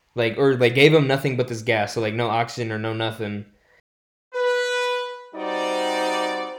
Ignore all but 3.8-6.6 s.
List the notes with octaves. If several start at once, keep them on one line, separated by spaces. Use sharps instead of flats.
B4
G3 C4 D#4 F#4 C5 D5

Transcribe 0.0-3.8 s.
Like or they gave them nothing but this gas so like no oxygen or no nothing.